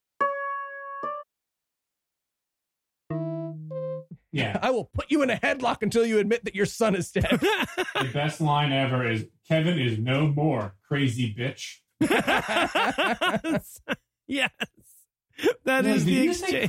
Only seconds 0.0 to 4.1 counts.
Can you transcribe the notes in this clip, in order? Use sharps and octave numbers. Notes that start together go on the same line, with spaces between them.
C#5
D5
D#3 E4
C5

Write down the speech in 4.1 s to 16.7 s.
Yeah. I will put you in a headlock until you admit that your son is dead. The best line ever is Kevin is no more crazy bitch. yes. That Like, is did the you say exchange.